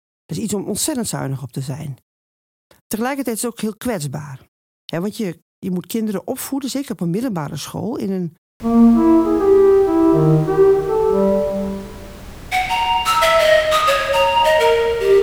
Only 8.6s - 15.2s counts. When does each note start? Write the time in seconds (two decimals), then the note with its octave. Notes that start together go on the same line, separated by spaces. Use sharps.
8.64 A#3
8.94 E4
9.25 G#4
9.40 G4
9.87 E4
10.14 D#3
10.47 G4
10.88 A4
11.10 G3
12.52 F#5
12.69 A#5
13.06 E6
13.21 E5
13.39 D#5
13.72 D#6
13.87 C#5
14.13 A#5
14.44 D#5
14.60 A#4
15.00 G4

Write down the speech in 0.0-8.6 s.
dat is iets om ontzettend zuinig op te zijn. Tegelijkertijd is het ook heel kwetsbaar. Want je, je moet kinderen opvoeden, zeker op een middelbare school, in een